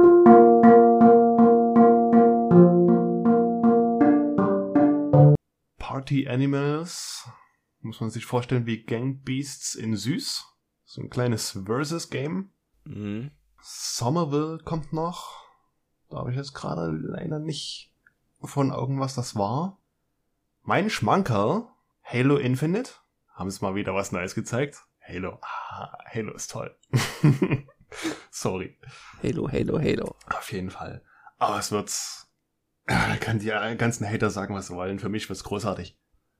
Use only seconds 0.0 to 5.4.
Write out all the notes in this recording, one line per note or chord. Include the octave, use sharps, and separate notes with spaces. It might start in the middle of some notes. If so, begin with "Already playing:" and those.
Already playing: F4
A#3
A#3
A#3
A#3
A#3
A#3
F3
A#3
A#3
A#3
D4
G3
D4
D3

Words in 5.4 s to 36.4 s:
Party Animals Muss man sich vorstellen wie Gang Beasts in Süß. So ein kleines Versus-Game. Mhm. Somerville kommt noch. Da habe ich jetzt gerade leider nicht von irgendwas das war. Mein Schmankerl, Halo Infinite. Haben sie mal wieder was Neues gezeigt. Halo. Ah, Halo ist toll. Sorry. Halo, Halo, Halo. Auf jeden Fall. Aber es wird's. Da kann die ganzen Hater sagen, was sie wollen. Für mich wird's großartig.